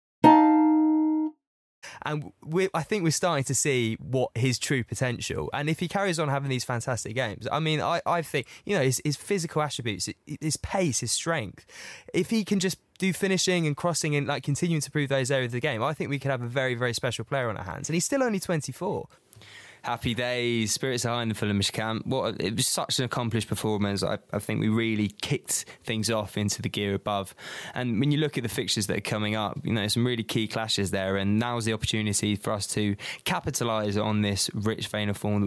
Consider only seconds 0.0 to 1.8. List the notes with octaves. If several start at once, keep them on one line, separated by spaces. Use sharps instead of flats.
D#4 F5 A5